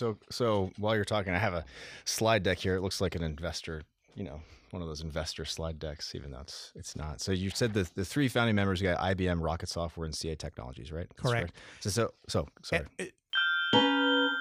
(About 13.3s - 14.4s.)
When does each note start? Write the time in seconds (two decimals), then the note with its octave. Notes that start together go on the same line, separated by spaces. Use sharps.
13.33 F6 G6 G7
13.73 C#4 B4 A#5 G7